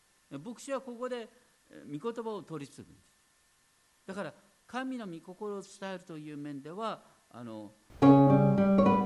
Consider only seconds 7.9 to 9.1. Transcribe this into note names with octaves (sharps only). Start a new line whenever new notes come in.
C#3 C#4 C#5
G3
G3
C#5
G3 B3 B4